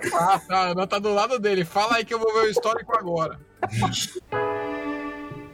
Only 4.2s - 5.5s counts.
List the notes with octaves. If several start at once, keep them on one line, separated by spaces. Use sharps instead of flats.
D4 G#4 B4 E5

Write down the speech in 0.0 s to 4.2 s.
Ah, tá, a Ana tá do lado dele. Fala aí que eu vou ver o histórico agora.